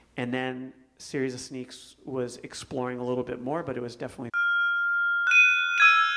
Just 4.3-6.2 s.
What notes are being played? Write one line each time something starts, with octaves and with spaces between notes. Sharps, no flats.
F6
F#6 D#7
E6 G#6 D#7